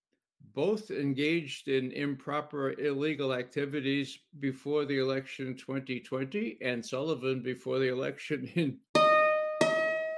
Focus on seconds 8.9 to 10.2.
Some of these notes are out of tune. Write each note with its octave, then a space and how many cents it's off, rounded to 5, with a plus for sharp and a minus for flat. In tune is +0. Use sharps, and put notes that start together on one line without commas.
D#5 -15
D#5 +40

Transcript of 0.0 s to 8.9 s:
both engaged in improper illegal activities before the election in 2020 and Sullivan before the election in